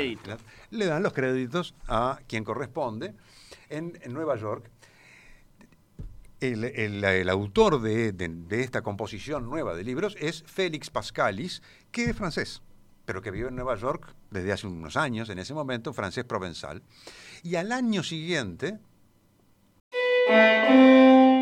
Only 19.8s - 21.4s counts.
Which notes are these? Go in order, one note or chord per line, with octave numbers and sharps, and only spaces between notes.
B4
A3
C4